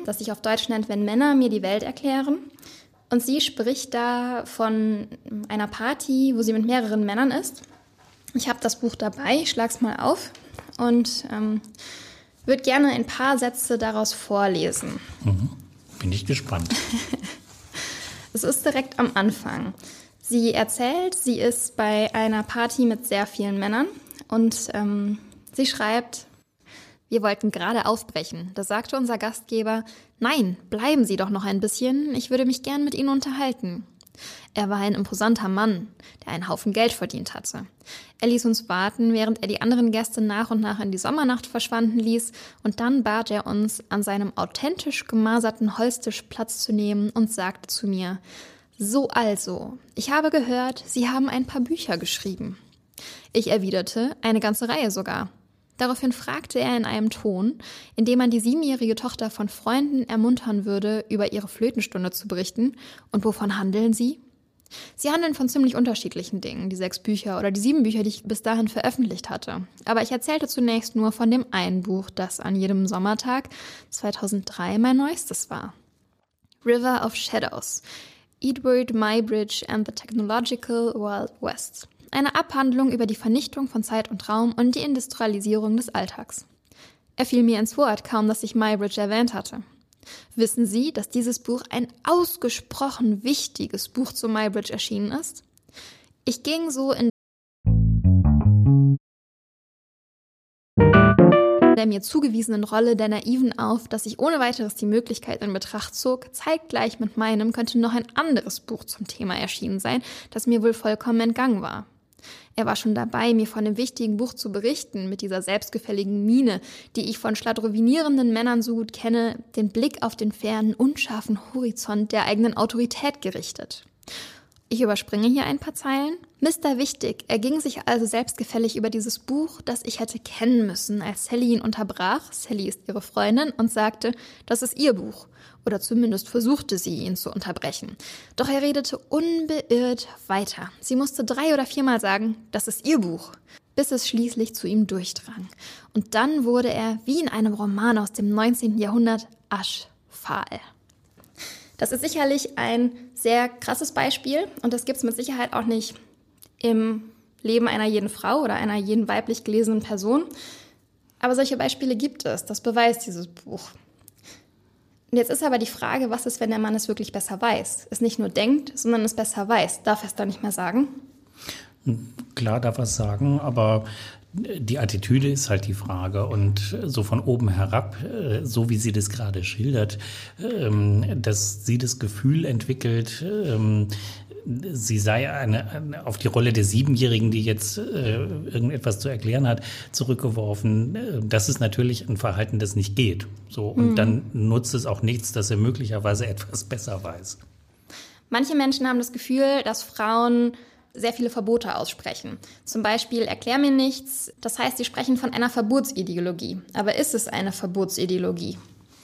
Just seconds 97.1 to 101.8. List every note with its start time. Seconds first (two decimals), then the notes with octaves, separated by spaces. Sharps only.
97.67 A1
98.04 F#2
98.25 D2
98.45 G#2
98.66 C#3
100.77 D2 G2 D#3 A#4
100.93 D#2 A2 G3 E5 D6 F#6
101.19 D#3 F3 A3 C#4
101.32 F4 D5
101.62 B3 E4 F#4